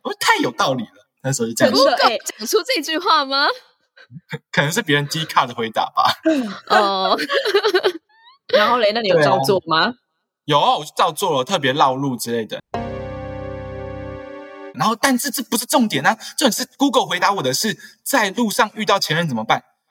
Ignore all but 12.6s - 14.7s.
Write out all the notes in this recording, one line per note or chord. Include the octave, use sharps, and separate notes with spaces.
G1 C2 A#3 C4 D4 G4 C#5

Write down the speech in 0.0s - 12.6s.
我太有道理了，那时候就这样说。讲出这句话吗？可能是别人低卡的回答吧。哦，然后嘞，那你有照做吗？有，我就照做了，特别绕路之类的。